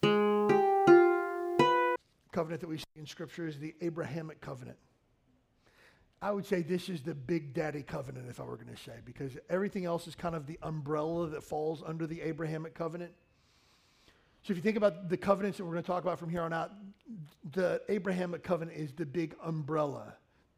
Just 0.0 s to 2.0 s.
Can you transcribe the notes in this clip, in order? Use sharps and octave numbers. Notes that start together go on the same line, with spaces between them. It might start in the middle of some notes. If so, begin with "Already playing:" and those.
G#3
G4
F4
B4